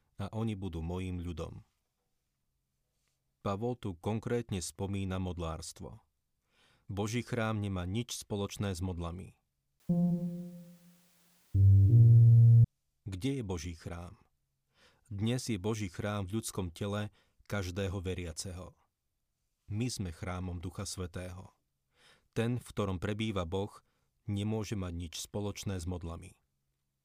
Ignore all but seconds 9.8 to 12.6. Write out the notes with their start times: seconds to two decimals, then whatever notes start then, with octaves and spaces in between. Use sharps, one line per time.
9.89 F3
11.54 G2
11.89 A#2